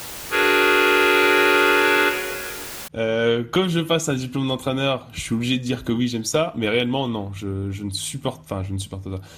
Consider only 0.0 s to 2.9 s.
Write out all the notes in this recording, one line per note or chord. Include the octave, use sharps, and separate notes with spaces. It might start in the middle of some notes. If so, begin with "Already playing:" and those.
D4 F#4 G#4 A#4 B4 C#5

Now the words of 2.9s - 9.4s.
Euh, comme je passe un diplôme d'entraîneur, je suis obligé de dire que oui j'aime ça, mais réellement non, je, je ne supporte, enfin je ne supporte pas.